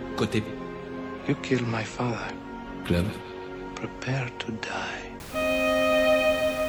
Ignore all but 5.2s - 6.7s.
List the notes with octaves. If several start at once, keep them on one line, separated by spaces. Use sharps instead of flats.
C4 D#5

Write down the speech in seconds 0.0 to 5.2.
Côté You killed my father. club. Prepare to die.